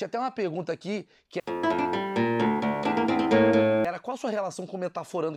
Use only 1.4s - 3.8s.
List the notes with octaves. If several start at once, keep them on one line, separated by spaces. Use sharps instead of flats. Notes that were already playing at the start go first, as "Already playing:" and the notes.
F2
E4
F2
D4
G3
A#2
D2
D2
E2 D4
A#3
E2 C4
C4
A2 A#3
A2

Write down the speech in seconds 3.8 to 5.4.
era qual a sua relação com o Metaforando?